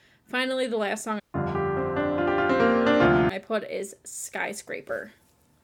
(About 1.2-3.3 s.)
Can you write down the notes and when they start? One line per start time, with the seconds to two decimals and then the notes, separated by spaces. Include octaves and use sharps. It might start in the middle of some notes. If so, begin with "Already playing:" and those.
1.34 G1 F2 D3 G3 F4
1.55 G4
1.77 C4
1.96 D4
2.18 F4
2.27 G4
2.38 F4
2.49 C4
2.60 A#3
2.86 D4
3.00 D2 C3 F3 F4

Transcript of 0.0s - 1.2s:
Finally, the last song